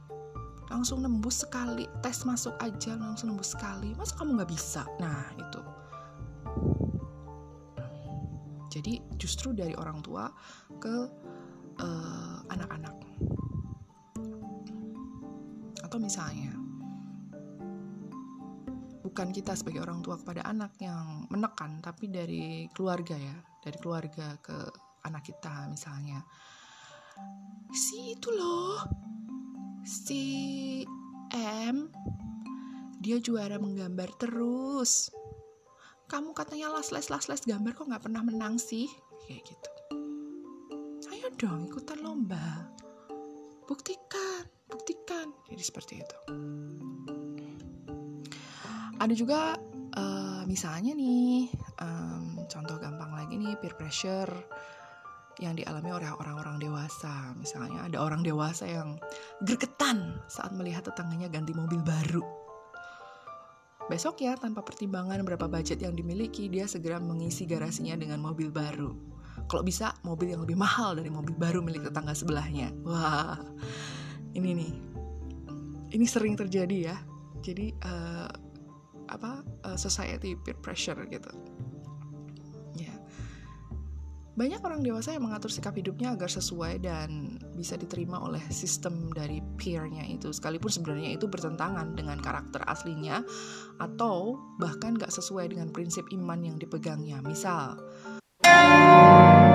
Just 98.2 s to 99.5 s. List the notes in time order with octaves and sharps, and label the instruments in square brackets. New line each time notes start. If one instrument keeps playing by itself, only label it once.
[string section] G2 D#3 F#3 A#3 D4 [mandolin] F4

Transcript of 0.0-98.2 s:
Langsung nembus sekali tes masuk aja langsung nembus sekali. Masa kamu nggak bisa? Nah itu. Jadi justru dari orang tua ke uh, anak-anak. Atau misalnya bukan kita sebagai orang tua kepada anak yang menekan tapi dari keluarga ya dari keluarga ke anak kita misalnya. Si itu loh si M dia juara menggambar terus. Kamu katanya las les las les gambar kok nggak pernah menang sih? Kayak gitu dong ikutan lomba buktikan buktikan jadi seperti itu ada juga uh, misalnya nih um, contoh gampang lagi nih peer pressure yang dialami oleh orang-orang dewasa. Misalnya ada orang dewasa yang gergetan saat melihat tetangganya ganti mobil baru. Besok ya, tanpa pertimbangan berapa budget yang dimiliki, dia segera mengisi garasinya dengan mobil baru. Kalau bisa, mobil yang lebih mahal dari mobil baru milik tetangga sebelahnya. Wah, ini nih, ini sering terjadi ya. Jadi uh, apa uh, society peer pressure gitu. Banyak orang dewasa yang mengatur sikap hidupnya agar sesuai dan bisa diterima oleh sistem dari peer-nya itu. Sekalipun sebenarnya itu bertentangan dengan karakter aslinya atau bahkan gak sesuai dengan prinsip iman yang dipegangnya misal